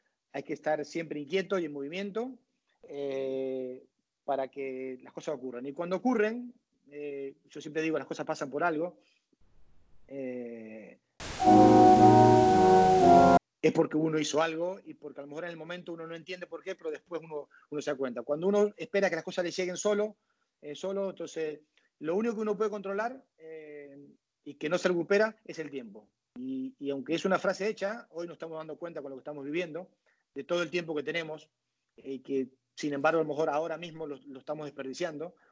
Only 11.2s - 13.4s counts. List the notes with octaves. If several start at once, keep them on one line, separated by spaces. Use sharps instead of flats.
A#2 G#3 C4 D#4 F#4 F#5
A#2 G#3 D#4 F#4 F#5
G#2 D#3 F#3
F#2 C#3 F3 C4 F4 F5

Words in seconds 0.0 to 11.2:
hay que estar siempre inquieto y en movimiento eh, para que las cosas ocurran. Y cuando ocurren, eh, yo siempre digo, las cosas pasan por algo, eh,